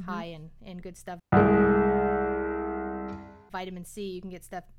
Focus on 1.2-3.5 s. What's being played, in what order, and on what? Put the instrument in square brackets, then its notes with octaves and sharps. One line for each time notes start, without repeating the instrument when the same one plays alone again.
[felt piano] C2 G#3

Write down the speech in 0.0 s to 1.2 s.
high in, in good stuff.